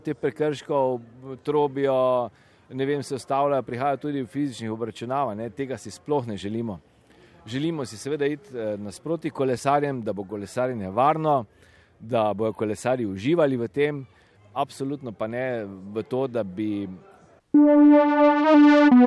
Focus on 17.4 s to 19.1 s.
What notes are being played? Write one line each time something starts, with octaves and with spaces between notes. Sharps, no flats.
D4
D#4
D4
B3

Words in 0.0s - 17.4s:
te prekrškov, trobijo, ne vem, se ustavljajo, prihajajo tudi v fizičnih obračunavanj, tega si sploh ne želimo. Želimo si seveda iti eh, nasproti kolesarjem, da bo kolesarjenje varno, da bojo kolesari uživali v tem, absolutno pa ne v to, da bi